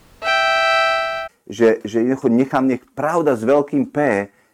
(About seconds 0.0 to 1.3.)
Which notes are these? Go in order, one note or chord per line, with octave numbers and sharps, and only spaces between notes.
E5 G5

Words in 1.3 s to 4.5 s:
že, že nechám nech pravda s veľkým P